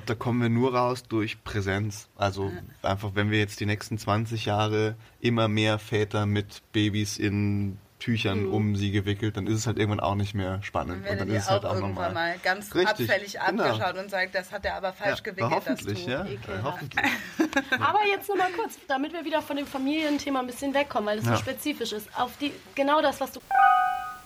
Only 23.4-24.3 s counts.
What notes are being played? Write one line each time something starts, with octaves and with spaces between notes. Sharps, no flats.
F#5 G5 D#6 F#6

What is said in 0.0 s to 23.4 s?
da kommen wir nur raus durch Präsenz. Also einfach, wenn wir jetzt die nächsten 20 Jahre immer mehr Väter mit Babys in Tüchern um sie gewickelt, dann ist es halt irgendwann auch nicht mehr spannend. Dann werdet dann ist es halt auch normal. mal ganz Richtig, abfällig genau. abgeschaut und sagt, das hat er aber falsch ja, gewickelt, hoffentlich, ja. Ekelhaft. Hoffentlich. Aber jetzt nur mal kurz, damit wir wieder von dem Familienthema ein bisschen wegkommen, weil es Ja. so spezifisch ist. Auf die, genau das, was du